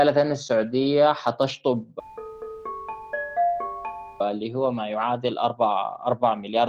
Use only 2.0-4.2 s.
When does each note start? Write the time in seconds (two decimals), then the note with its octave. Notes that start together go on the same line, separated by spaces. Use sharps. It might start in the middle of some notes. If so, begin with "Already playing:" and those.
Already playing: A5
2.18 A4
2.42 A4
2.65 G4
2.88 A5
3.13 D5
3.37 F5
3.60 G4
3.85 A5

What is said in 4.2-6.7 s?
اللي هو ما يعادل 4 4 مليار